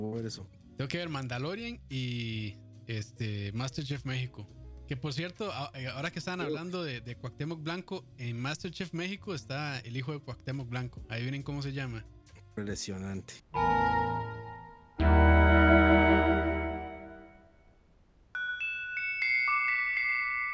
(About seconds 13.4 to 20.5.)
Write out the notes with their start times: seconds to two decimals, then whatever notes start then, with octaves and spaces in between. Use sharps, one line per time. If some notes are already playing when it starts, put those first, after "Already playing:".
13.54 A1 E2 E3 A#4 G#5 A5 B5
15.00 D#2 G3 E4 A#4 F#5
18.35 F#6
18.61 E7
18.97 C#7
19.22 C7
19.48 D6
19.68 B6
19.97 C7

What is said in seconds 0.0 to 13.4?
Voy a ver eso. Tengo que ver Mandalorian y este, Masterchef México. Que por cierto, eh, ahora que estaban hablando de, de Cuauhtémoc Blanco, en Masterchef México está el hijo de Cuauhtémoc Blanco. Ahí vienen cómo se llama. Impresionante.